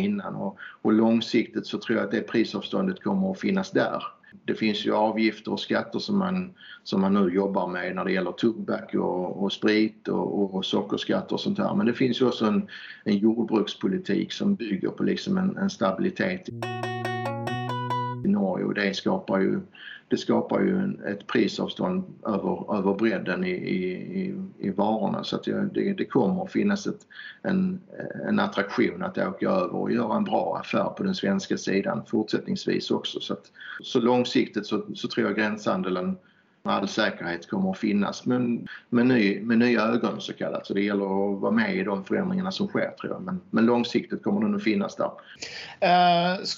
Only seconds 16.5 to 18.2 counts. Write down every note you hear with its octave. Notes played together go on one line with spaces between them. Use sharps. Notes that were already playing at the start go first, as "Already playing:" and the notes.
Already playing: A#2
F#4
F#4
F#4
C#4
B2 F#4
B4
B4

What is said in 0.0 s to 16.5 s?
innan och, och långsiktigt så tror jag att det prisavståndet kommer att finnas där. Det finns ju avgifter och skatter som man, som man nu jobbar med när det gäller tobak och, och sprit och, och sockerskatter och sånt här. Men det finns ju också en, en jordbrukspolitik som bygger på liksom en, en stabilitet